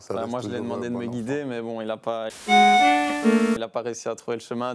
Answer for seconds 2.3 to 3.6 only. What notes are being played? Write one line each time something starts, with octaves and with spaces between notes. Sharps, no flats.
G#3 F#5
D4
A3 A#3